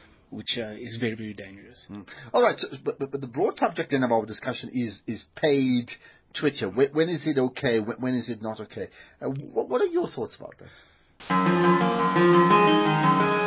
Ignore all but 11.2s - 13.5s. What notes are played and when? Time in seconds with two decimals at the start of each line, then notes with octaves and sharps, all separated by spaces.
11.30 F#2
11.46 F3
11.64 F#2
11.81 A#3
11.99 F#2
12.16 F3
12.33 F#2
12.50 G#3
12.67 D#4
12.85 D#3
13.03 F#2
13.20 G#3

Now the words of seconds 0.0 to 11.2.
which uh, is very, very dangerous. Mm. All right, so, but, but, but, the broad subject then of our discussion is is paid Twitter. when, when is it okay? When, when is it not okay? Uh, what, what, are your thoughts about that?